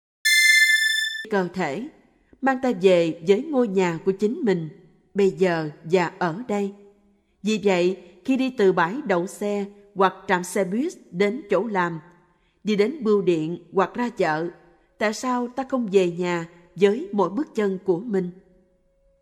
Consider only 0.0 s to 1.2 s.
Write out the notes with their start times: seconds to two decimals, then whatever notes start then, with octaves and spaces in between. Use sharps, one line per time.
0.25 A6 C7
0.58 A6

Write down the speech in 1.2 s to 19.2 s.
cơ thể, mang ta về với ngôi nhà của chính mình, bây giờ và ở đây. Vì vậy, khi đi từ bãi đậu xe hoặc trạm xe buýt đến chỗ làm, đi đến bưu điện hoặc ra chợ, tại sao ta không về nhà với mỗi bước chân của mình?